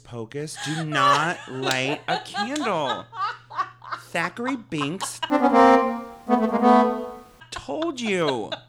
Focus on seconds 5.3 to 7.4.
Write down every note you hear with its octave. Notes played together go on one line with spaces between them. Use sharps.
C4 D4
B3 C#4
A#3 C4
A3 B3
A3
G#3 A#3
A3 B3